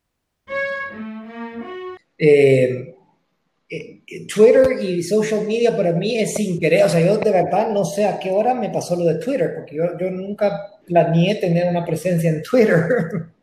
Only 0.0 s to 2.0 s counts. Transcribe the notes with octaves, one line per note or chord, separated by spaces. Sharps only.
C#5
A3
A#3
F#4